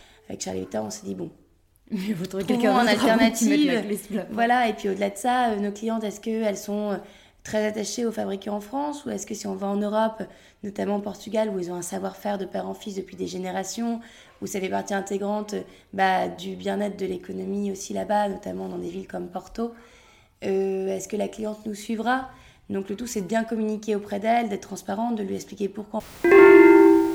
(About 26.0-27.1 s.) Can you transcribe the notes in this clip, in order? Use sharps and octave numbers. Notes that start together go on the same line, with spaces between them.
F4
G4
E4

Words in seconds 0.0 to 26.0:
avec Charlie Victor, on s'est dit, bon, il faut quelqu'un en alternative. Voilà, et puis au-delà de ça, euh, nos clientes, est-ce qu'elles sont euh, très attaché aux fabriqués en France ou est-ce que si on va en Europe, notamment au Portugal, où ils ont un savoir-faire de père en fils depuis des générations, où ça fait partie intégrante bah, du bien-être de l'économie aussi là-bas, notamment dans des villes comme Porto, euh, est-ce que la cliente nous suivra? Donc le tout, c'est de bien communiquer auprès d'elle, d'être transparente, de lui expliquer pourquoi